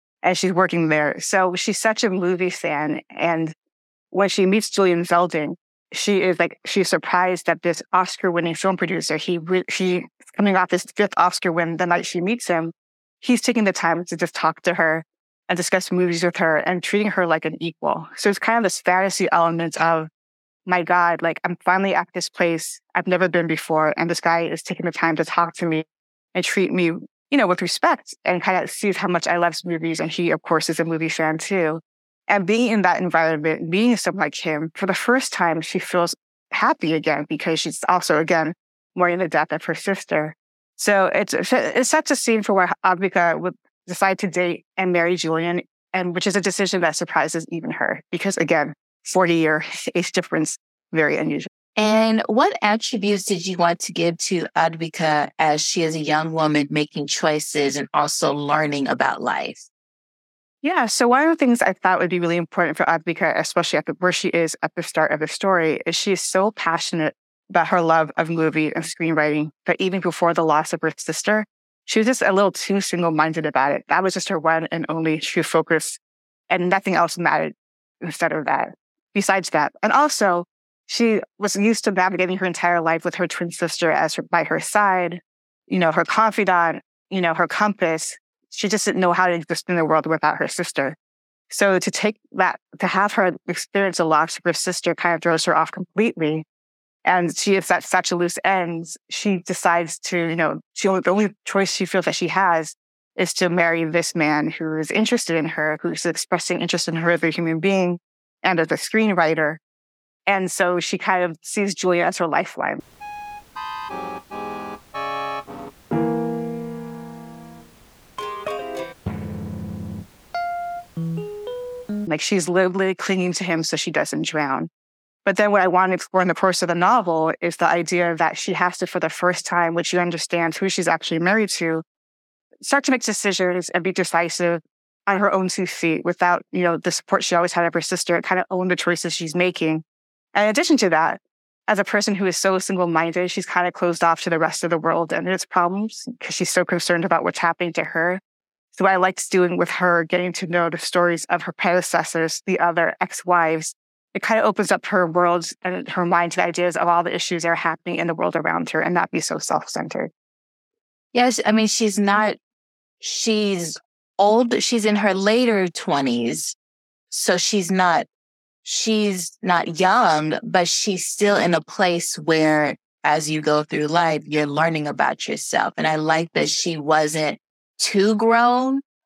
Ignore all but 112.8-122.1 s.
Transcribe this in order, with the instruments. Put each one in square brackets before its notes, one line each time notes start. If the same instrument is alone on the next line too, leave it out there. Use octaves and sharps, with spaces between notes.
[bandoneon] G#5
A5 B5 C6 D#6 G6
F2 G#2 F#3 G4 G#5
E2 G#2 G#3 G4 G#5
C#3 D5 D#5 G#5 C#6 E6
E2 G2 C#3
[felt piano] E3 A#3
[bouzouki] G#3 G4 A#4 [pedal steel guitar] C6
[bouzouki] G#3 C4 F5 [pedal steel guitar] D#5 C#6
[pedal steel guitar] E4 G4 C5
[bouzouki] E3 C4 F#4
[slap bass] F2 G#2 D3 E3
[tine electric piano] F5
E3
G#4
B4
G#3